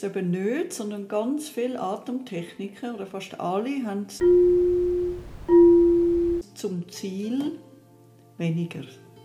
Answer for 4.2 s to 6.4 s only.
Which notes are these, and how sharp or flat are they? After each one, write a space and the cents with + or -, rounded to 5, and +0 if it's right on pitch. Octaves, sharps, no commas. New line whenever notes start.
F4 +30
F4 -30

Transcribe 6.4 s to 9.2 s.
zum Ziel, weniger